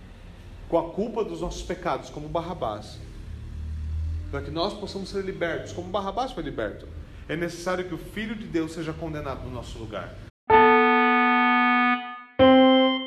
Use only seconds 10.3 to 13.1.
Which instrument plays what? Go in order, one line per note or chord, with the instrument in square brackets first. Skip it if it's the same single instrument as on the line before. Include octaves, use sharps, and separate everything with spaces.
[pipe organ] B3 [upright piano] A4 A5
[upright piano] C4 [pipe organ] C6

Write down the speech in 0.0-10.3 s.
com a culpa dos nossos pecados, como Barrabás, para que nós possamos ser libertos, como Barrabás foi liberto, é necessário que o Filho de Deus seja condenado no nosso lugar.